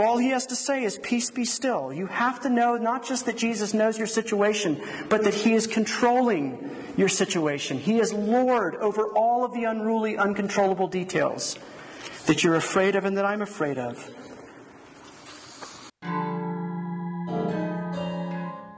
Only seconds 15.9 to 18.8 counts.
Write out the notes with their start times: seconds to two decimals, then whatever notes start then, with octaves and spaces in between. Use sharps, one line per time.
16.02 D3 F3 G3 A4 G#5 B5
17.27 G2 A#2 D3 D#3 G#3
17.48 A3 D#4 D#5
17.93 C#4 C5 D5 A#5
18.31 G#3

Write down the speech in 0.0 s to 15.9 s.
all he has to say is, Peace be still. You have to know not just that Jesus knows your situation, but that he is controlling your situation. He is Lord over all of the unruly, uncontrollable details that you're afraid of and that I'm afraid of.